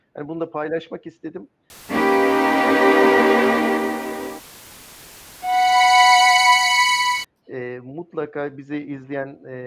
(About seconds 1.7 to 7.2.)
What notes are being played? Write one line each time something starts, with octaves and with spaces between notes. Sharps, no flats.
A#3 C#4 D#4 G4 B4
F#5 B5 C#7